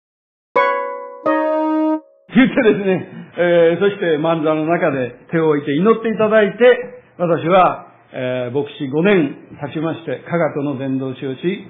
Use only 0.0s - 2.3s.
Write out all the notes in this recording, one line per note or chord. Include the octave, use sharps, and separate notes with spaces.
B4 C#5 C#6
D#4 C#5 D#5